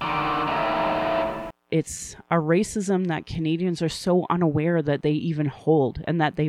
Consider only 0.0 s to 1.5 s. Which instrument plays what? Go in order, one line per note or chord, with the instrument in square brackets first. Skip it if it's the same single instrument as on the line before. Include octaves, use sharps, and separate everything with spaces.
[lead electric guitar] D3 D#3
D#2 A2